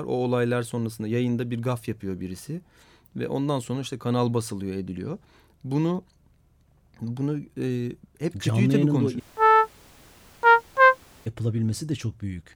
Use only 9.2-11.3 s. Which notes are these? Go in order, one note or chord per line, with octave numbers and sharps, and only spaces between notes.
A4
A#4
C5